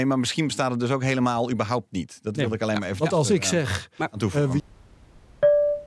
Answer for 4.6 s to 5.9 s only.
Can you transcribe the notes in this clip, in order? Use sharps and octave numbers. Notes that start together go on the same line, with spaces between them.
D5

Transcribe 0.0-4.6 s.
Nee, maar misschien bestaat het dus ook helemaal überhaupt niet. Dat Nee, wilde ik alleen maar even Want als ik zeg, toevoegen.